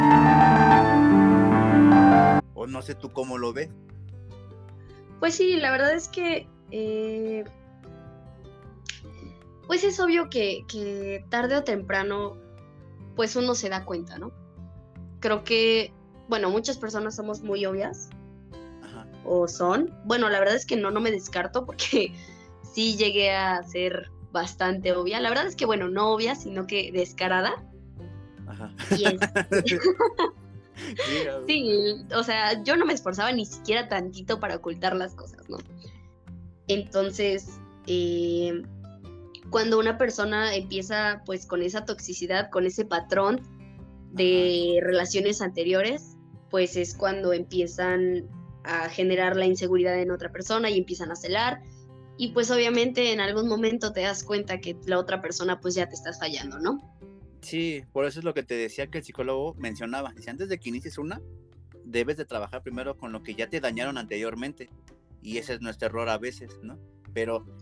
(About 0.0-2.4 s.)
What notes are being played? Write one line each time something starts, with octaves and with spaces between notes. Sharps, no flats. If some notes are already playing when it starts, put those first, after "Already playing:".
Already playing: D3 A3 D#4 A5 A#5
D#2 A5
G5
D#4
G5
A3
G5
A2 A5
D4
G3
A2
A2
D4
G1 G5
D3 F5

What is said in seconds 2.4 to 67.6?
O no sé tú cómo lo ves. Pues sí, la verdad es que... Eh, pues es obvio que, tarde o temprano, pues uno se da cuenta, ¿no? Creo que, bueno, muchas personas somos muy obvias. O son. Bueno, la verdad es que no, no me descarto porque sí llegué a ser bastante obvia. La verdad es que, bueno, no obvia, sino que descarada. Ajá. Y Sí, o sea, yo no me esforzaba ni siquiera tantito para ocultar las cosas, ¿no? Entonces, eh, cuando una persona empieza pues con esa toxicidad, con ese patrón de relaciones anteriores, pues es cuando empiezan a generar la inseguridad en otra persona y empiezan a celar. Y pues obviamente en algún momento te das cuenta que la otra persona pues ya te estás fallando, ¿no? Sí, por eso es lo que te decía que el psicólogo mencionaba. Dice, antes de que inicies una, debes de trabajar primero con lo que ya te dañaron anteriormente. Y ese es nuestro error a veces, ¿no? Pero